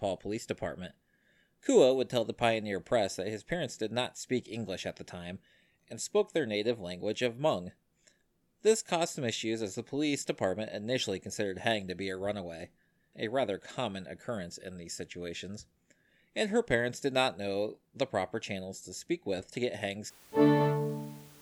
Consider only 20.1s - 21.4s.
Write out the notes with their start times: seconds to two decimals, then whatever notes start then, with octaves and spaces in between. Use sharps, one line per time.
20.34 D3 A3 D4 A4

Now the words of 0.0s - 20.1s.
Paul Police Department. Kua would tell the Pioneer Press that his parents did not speak English at the time and spoke their native language of Hmong. This caused some issues as the police department initially considered Hang to be a runaway, a rather common occurrence in these situations and her parents did not know the proper channels to speak with to get Hang's